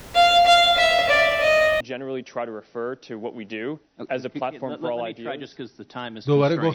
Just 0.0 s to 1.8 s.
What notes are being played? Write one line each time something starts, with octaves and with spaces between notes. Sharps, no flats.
F5
F5
E5
D5
D#5